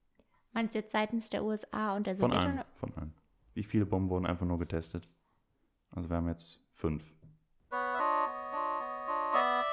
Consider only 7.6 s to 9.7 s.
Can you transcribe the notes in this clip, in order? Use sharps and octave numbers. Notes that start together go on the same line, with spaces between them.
B3 B4 C#5
E5
D4 F4 C#5 D#5
B3
D4 F4
B3
D4 F4
B3 D5 E5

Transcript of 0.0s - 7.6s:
Meinst du jetzt seitens der USA und der Von Sowjetunion? allen. Von allen. Wie viele Bomben wurden einfach nur getestet? Also wir haben jetzt fünf.